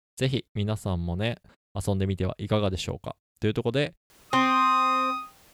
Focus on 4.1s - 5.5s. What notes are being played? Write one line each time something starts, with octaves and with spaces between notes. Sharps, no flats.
C4 D#6